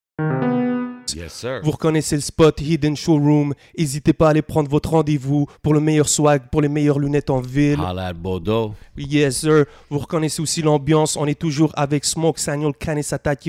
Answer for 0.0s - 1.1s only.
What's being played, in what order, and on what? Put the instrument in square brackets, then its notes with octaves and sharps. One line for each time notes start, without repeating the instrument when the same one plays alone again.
[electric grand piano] D#3
C3
B3